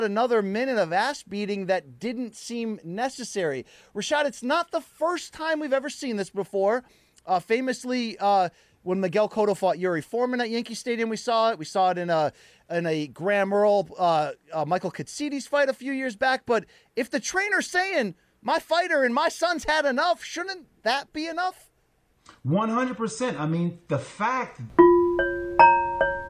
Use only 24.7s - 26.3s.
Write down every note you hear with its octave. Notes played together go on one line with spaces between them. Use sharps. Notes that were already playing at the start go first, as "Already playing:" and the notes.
F4
C#5
C#5 A#5
C#5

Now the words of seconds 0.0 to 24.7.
another minute of ass beating that didn't seem necessary. Rashad, it's not the first time we've ever seen this before. Uh, famously, uh, when Miguel Cotto fought Yuri Foreman at Yankee Stadium, we saw it. We saw it in a in a Graham Earl uh, uh, Michael Katsidis fight a few years back. But if the trainer's saying my fighter and my son's had enough, shouldn't that be enough? One hundred percent. I mean, the fact